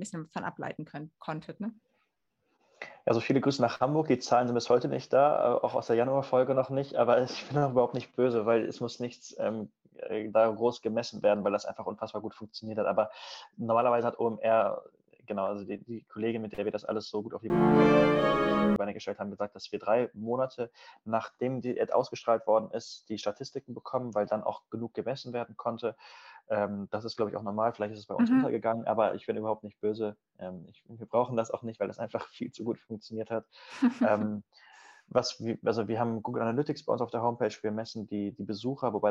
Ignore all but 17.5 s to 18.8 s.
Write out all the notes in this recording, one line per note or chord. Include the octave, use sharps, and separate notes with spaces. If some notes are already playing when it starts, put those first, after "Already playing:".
Already playing: D3 F3 A3 C#4
C5 D5
E3 G#3 C#4 C#5 D#5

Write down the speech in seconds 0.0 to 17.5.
bisschen von ableiten könnt, konntet, ne? Also viele Grüße nach Hamburg. Die Zahlen sind bis heute nicht da, äh, auch aus der Januarfolge noch nicht. Aber ich bin auch überhaupt nicht böse, weil es muss nichts ähm, äh, da groß gemessen werden, weil das einfach unfassbar gut funktioniert hat. Aber normalerweise hat OMR genau, also die, die, Kollegin, mit der wir das alles so gut auf die